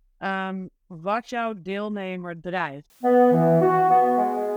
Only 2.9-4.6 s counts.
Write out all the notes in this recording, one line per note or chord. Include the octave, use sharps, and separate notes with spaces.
B3
E3
F#4
B3
G#3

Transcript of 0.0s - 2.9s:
um, wat jouw deelnemer drijft.